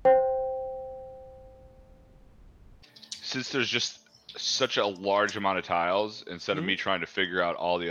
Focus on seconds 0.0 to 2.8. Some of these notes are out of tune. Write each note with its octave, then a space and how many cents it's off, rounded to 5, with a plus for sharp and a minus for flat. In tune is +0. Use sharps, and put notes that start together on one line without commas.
C5 +0 G5 -5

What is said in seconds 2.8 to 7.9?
since there's just such a large amount of tiles, instead of me trying to figure out all the